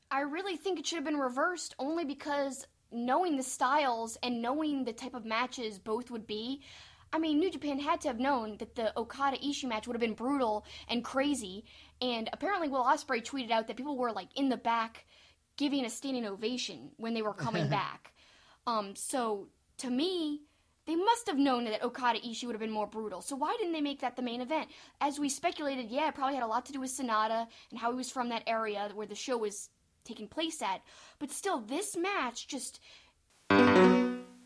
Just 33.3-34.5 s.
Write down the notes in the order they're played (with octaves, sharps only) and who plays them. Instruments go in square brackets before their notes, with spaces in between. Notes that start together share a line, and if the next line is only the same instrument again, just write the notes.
[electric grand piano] G2
B3
G2
F#3
B3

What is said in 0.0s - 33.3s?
I really think it should have been reversed only because knowing the styles and knowing the type of matches both would be. I mean, New Japan had to have known that the Okada Ishii match would have been brutal and crazy. And apparently, Will Ospreay tweeted out that people were like in the back giving a standing ovation when they were coming back. Um, so to me, they must have known that Okada Ishii would have been more brutal. So why didn't they make that the main event? As we speculated, yeah, it probably had a lot to do with Sanada and how he was from that area where the show was taking place at. But still, this match just,